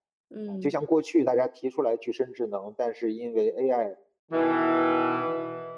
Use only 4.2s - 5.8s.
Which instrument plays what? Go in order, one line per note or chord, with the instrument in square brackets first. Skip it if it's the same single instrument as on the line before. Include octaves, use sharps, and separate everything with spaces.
[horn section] B2 D#3 E3